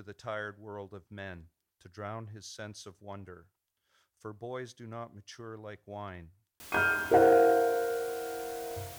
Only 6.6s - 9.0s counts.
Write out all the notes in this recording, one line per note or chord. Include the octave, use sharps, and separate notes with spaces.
F6 G6 D#7
E4 A#4 C5 F5 F#5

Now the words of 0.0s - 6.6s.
the tired world of men to drown his sense of wonder, for boys do not mature like wine